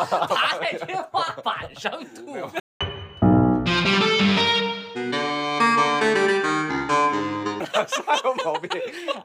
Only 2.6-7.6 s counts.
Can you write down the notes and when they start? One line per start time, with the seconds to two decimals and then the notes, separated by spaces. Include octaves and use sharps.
2.81 F#7
3.22 B1
3.66 F3
3.85 G3
4.01 A4
4.20 G2
4.37 A#4
4.95 B2
5.12 D3
5.60 A#3
5.77 D3
6.01 A3
6.15 G3
6.28 G3
6.43 D#3
6.69 C#2
6.89 D3
7.12 G#2
7.45 G#2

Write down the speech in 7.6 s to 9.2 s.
啥有毛病？